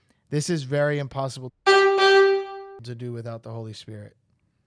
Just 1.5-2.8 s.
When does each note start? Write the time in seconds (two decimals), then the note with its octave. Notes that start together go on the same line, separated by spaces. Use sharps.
1.67 G4
1.98 G4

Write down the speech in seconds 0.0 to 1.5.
this is very impossible